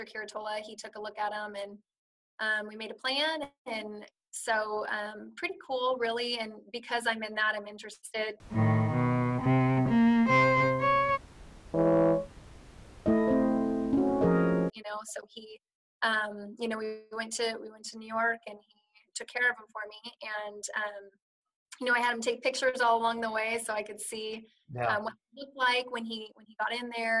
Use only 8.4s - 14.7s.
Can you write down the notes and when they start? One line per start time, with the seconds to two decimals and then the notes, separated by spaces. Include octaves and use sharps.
8.52 A2 D#3
8.93 B2
9.42 C3
9.89 A#3
10.27 C3 C5
10.80 C#5
11.74 E3 G#3 C#5
13.06 A3 E4 D#5
13.28 C4 C5
13.93 C#4 F#4
14.21 F3 G#4 A#4 D#5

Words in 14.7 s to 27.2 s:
You know, so he, um, you know, we went to we went to New York, and he took care of him for me. And um, you know, I had him take pictures all along the way, so I could see yeah. um, what he looked like when he when he got in there.